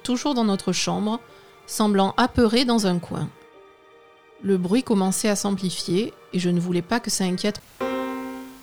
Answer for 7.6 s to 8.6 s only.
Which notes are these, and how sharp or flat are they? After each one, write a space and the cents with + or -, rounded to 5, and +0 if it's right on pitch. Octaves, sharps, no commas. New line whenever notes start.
C4 +0 G4 -25 A#4 +0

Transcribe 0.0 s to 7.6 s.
toujours dans notre chambre, semblant apeuré dans un coin. Le bruit commençait à s'amplifier et je ne voulais pas que ça inquiète